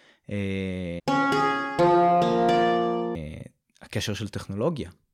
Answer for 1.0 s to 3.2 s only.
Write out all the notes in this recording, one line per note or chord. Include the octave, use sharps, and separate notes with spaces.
C#4
G#4
F3
A#3
D5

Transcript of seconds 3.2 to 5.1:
הקשר של טכנולוגיה.